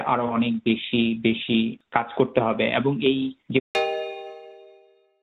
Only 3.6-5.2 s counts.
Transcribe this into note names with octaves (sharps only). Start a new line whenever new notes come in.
G4 A#4 D#5 G5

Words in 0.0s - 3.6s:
আরও অনেক বেশি বেশি কাজ করতে হবে এবং এই যে